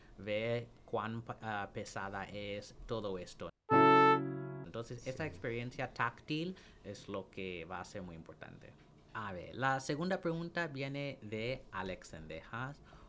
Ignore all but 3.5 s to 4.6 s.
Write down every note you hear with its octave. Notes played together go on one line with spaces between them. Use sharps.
C#3 F#3 C#4 E4 A4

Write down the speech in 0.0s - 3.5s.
ver cuán ah, pesada es todo esto.